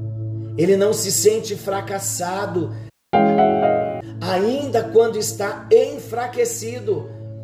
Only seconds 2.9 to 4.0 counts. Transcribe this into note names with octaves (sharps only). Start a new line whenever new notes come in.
E3 G#3 C#4 F5 G5
E5 F#5
D#5 F5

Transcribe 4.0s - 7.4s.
ainda quando está enfraquecido.